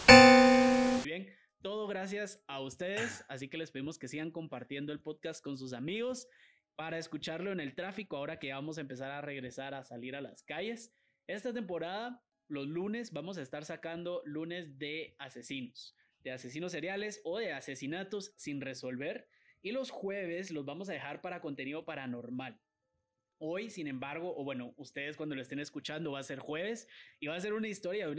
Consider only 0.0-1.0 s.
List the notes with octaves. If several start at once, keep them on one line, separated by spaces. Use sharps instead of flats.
B3 C4 F#5 A5